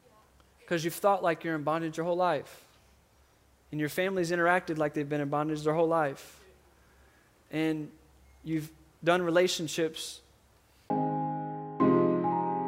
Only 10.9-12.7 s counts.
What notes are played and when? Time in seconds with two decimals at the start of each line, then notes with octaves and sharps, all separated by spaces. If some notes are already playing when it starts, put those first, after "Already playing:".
Already playing: D#3 G#3 C4 G#5
11.80 C3 F3 G#3 D#4 C6
12.24 G#5
12.32 A#5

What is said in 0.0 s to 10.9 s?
because you've thought like you're in bondage your whole life. And your family's interacted like they've been in bondage their whole life. And you've done relationships